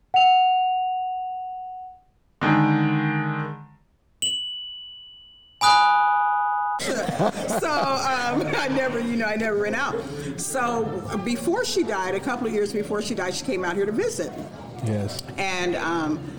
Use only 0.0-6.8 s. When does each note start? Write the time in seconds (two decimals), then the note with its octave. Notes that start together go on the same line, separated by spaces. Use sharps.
0.14 F#5 F7
2.41 D3 D#3 G#3
4.22 F#7
5.61 G#5 B5 D#6 F#6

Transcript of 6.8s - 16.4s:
So um, I never, you know, I never ran out. So before she died, a couple of years before she died, she came out here to visit, Yes. and um,